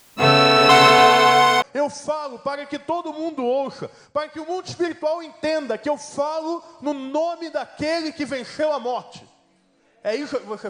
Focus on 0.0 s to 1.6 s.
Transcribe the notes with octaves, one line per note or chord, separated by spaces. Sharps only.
C#3 A3 B3 E6
F#5 C6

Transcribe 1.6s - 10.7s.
eu falo para que todo mundo ouça, para que o mundo espiritual entenda que eu falo no nome daquele que venceu a morte. É isso que você